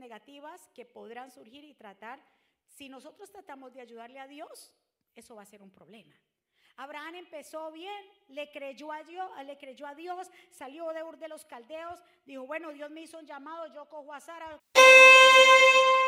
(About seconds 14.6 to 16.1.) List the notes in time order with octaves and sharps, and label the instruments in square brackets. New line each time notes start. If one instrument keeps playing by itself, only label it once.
[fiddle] C5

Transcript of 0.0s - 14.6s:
negativas que podrán surgir y tratar. Si nosotros tratamos de ayudarle a Dios, eso va a ser un problema. Abraham empezó bien, le creyó a Dios, le creyó a Dios, salió de Ur de los Caldeos, dijo, bueno, Dios me hizo un llamado, yo cojo a Sara,